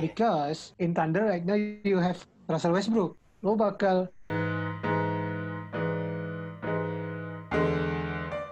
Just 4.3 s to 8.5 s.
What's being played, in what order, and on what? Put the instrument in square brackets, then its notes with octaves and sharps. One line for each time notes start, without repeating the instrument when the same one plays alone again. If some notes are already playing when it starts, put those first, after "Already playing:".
Already playing: [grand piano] G#2 E3 G#3
G#2 E3 G#3
G#2 E3 G#3 D5
G#2 E3 G#3
E2 D3 G#3
D5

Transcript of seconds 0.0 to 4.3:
Because in Thunder right now you have Russell Westbrook. Lo bakal